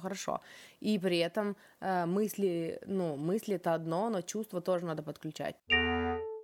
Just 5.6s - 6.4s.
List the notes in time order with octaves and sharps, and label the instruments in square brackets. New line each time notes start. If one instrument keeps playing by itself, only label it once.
[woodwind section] E2 B3 [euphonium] A4 [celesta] A#6 D7 F7